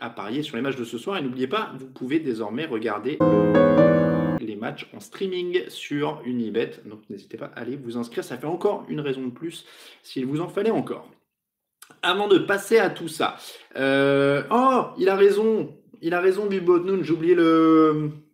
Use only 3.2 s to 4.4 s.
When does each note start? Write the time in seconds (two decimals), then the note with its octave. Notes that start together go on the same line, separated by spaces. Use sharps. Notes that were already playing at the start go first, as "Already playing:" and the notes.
Already playing: G#2 E3 B3 C5
3.32 G#3
3.54 B3 C#5
3.77 E3 D5